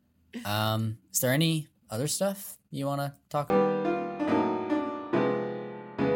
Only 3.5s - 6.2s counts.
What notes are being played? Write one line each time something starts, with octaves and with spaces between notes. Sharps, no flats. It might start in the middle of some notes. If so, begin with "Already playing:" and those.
Already playing: D#3 G3 B3 G4
F4
D4
A2 F#3 A#3 D#4
D4
C3 F3 G#3 B3
C#3 E3 G#3 B3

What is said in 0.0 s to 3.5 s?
um, is there any other stuff you want to talk